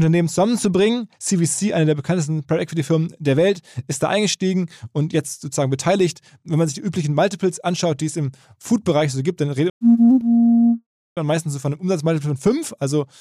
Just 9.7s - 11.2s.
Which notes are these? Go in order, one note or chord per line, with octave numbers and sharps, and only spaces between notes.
A#3
A#3
C4
A#3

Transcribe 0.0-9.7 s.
Unternehmen zusammenzubringen. CVC, eine der bekanntesten Private Equity Firmen der Welt, ist da eingestiegen und jetzt sozusagen beteiligt. Wenn man sich die üblichen Multiples anschaut, die es im Food-Bereich so gibt, dann redet